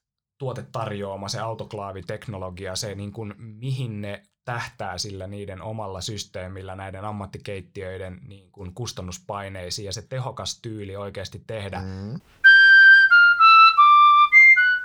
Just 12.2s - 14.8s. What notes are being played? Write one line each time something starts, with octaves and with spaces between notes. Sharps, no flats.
G6
F6
E6
D6
C7
F#6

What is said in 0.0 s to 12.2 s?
tuotetarjoama, se autoklaaviteknologia, se niin kuin, mihin ne tähtää sillä niiden omalla systeemillä näiden ammattikeittiöiden niin kuin kustannuspaineisiin ja se tehokas tyyli oikeasti tehdä mm.